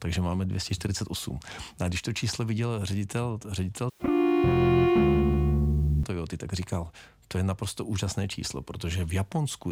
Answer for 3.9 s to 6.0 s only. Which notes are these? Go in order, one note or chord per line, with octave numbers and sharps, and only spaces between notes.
C4 D4 F4 F#4
F1 F2
D2 G#3 A3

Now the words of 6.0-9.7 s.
Toyoty, tak říkal, to je naprosto úžasné číslo, protože v Japonsku